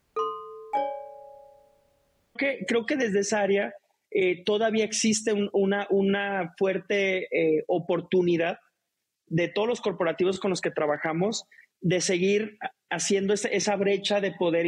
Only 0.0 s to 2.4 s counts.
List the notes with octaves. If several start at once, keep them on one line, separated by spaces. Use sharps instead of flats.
A4 C6
C#5 D5 G#5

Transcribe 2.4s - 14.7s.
que, creo que desde esa área eh, todavía existe una, una, fuerte eh, oportunidad de todos los corporativos con los que trabajamos de seguir haciendo esa, brecha de poder